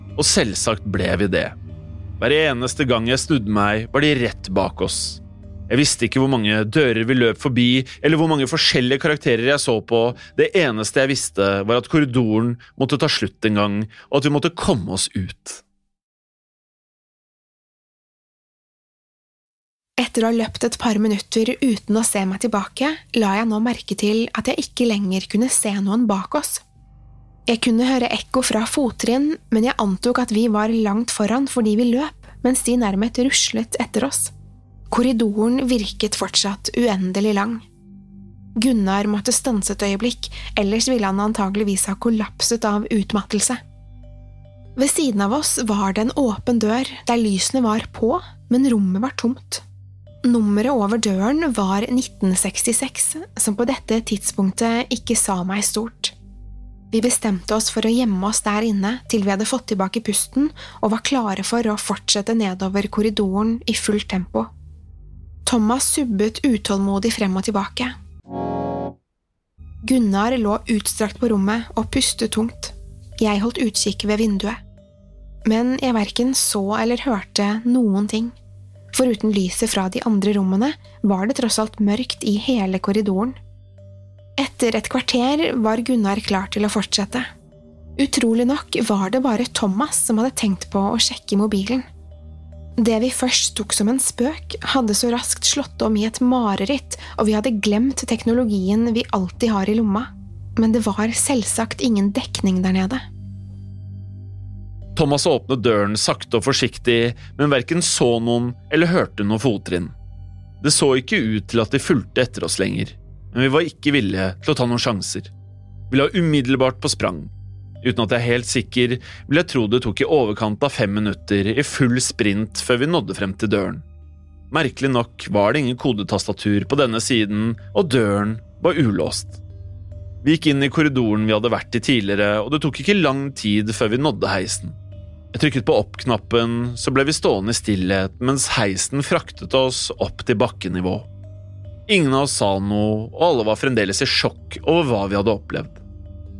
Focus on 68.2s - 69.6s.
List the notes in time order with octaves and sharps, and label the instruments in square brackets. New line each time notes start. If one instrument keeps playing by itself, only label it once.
[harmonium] E2 B2 F#3 A#3 C#4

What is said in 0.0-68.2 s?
Og selvsagt ble vi det. Hver eneste gang jeg snudde meg, var de rett bak oss. Jeg visste ikke hvor mange dører vi løp forbi, eller hvor mange forskjellige karakterer jeg så på, det eneste jeg visste var at korridoren måtte ta slutt en gang, og at vi måtte komme oss ut. Etter å ha løpt et par minutter uten å se meg tilbake, la jeg nå merke til at jeg ikke lenger kunne se noen bak oss. Jeg kunne høre ekko fra fottrinn, men jeg antok at vi var langt foran fordi vi løp, mens de nærmest ruslet etter oss. Korridoren virket fortsatt uendelig lang. Gunnar måtte stanse et øyeblikk, ellers ville han antageligvis ha kollapset av utmattelse. Ved siden av oss var det en åpen dør der lysene var på, men rommet var tomt. Nummeret over døren var 1966, som på dette tidspunktet ikke sa meg stort. Vi bestemte oss for å gjemme oss der inne til vi hadde fått tilbake pusten og var klare for å fortsette nedover korridoren i fullt tempo. Thomas subbet utålmodig frem og tilbake.